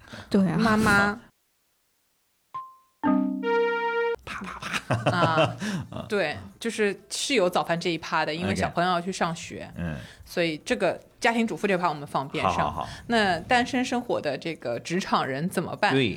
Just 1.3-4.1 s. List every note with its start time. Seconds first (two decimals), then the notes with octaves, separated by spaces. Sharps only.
2.54 C6
3.04 G3 C4 D4
3.42 A#4